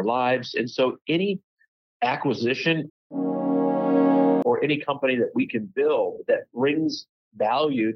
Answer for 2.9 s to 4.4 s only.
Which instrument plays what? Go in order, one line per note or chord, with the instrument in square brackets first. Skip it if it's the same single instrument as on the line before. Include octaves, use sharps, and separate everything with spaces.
[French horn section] D#3 F#3 A#3 C#4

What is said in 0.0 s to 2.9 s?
lives. And so, any acquisition